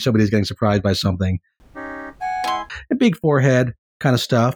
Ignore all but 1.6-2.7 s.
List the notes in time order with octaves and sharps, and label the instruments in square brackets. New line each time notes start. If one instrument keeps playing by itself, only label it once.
[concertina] C#4 D#4 G4
[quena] F#5 [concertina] G#5
[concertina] G#3 E4 [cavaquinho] G#5 C6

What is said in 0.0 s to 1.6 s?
Somebody's getting surprised by something."